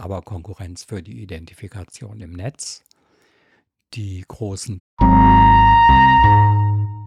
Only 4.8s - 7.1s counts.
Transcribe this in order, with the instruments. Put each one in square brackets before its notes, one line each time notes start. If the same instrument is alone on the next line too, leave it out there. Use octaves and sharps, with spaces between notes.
[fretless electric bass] G#1 F#3 C4 [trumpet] A#5
[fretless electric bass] C2
G#2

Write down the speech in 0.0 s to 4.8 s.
aber Konkurrenz für die Identifikation im Netz. Die großen